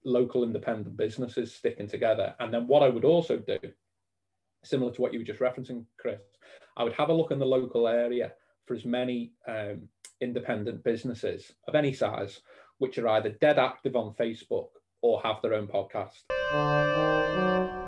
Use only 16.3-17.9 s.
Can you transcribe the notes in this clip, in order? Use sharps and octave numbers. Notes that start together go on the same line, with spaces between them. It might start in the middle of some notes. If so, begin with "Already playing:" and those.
Already playing: C5 D5
D3
D#3
F#3